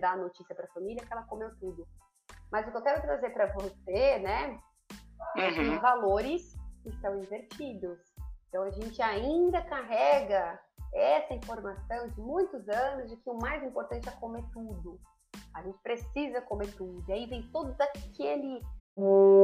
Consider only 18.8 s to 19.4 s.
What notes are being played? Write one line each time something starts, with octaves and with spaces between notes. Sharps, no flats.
G3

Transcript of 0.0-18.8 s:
dar a notícia para a família que ela comeu tudo. Mas o que eu quero trazer para você, né, é que uhum. os valores estão invertidos. Então a gente ainda carrega essa informação de muitos anos de que o mais importante é comer tudo. A gente precisa comer tudo. E aí vem todo aquele,